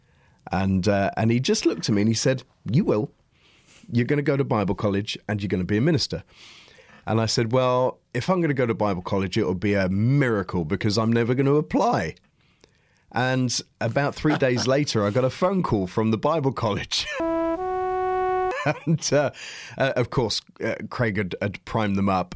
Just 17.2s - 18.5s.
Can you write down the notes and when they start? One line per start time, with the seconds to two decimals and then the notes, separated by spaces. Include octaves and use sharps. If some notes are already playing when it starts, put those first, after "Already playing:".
Already playing: E4
17.58 F#4